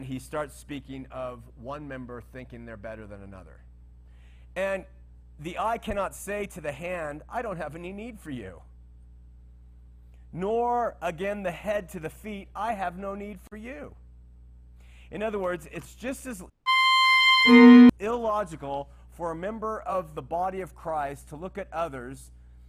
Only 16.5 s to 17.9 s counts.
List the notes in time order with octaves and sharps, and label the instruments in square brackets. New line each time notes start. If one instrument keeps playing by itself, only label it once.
[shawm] C6
[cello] B3 A#4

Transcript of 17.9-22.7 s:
illogical for a member of the body of Christ to look at others